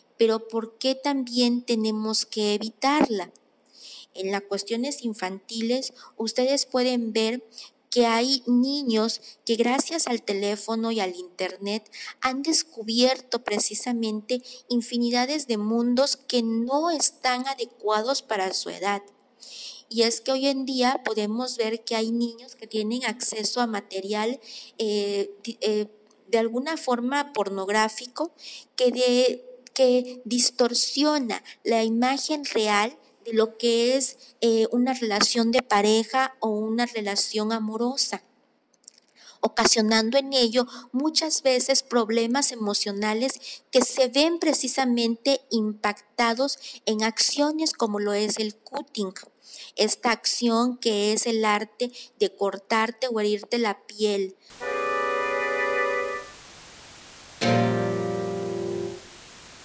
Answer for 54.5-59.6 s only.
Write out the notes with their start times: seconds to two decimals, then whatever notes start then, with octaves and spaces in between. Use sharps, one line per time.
54.61 B3 C#4 G4 G#4 B4 D5
57.41 F#2 A#2 F3 G3